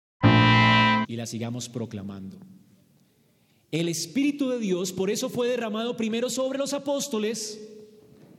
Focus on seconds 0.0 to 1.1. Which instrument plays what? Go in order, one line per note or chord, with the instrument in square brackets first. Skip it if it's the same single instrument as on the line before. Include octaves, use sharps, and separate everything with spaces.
[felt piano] A#1 [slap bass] A3 [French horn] C4 [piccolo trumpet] B5